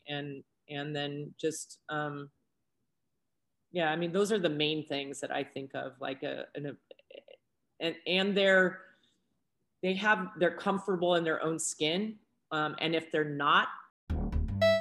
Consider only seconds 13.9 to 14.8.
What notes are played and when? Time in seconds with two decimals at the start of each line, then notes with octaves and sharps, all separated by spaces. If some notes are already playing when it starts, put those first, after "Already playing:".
14.10 D1
14.32 D1
14.48 G2
14.61 E5